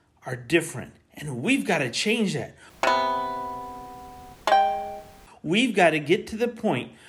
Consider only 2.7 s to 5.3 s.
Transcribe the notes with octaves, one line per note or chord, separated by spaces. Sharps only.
C3 B3
G#3 G5